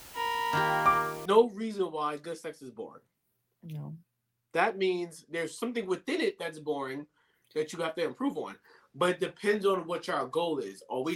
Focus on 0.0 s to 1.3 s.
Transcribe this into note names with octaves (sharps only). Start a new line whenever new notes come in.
A#4 B5
D#3 A#3 F4 G4
D6